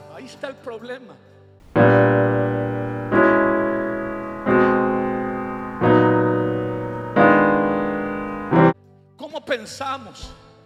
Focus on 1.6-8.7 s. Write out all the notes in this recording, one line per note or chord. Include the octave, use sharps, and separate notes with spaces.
A#2 G3 B3 D4
B2 G#3 C#4 E4
B2 G#3 C4
A#2 F#3 B3 D#4
D#3 G#3 B3 D4 F4
C3 E3 G3 C4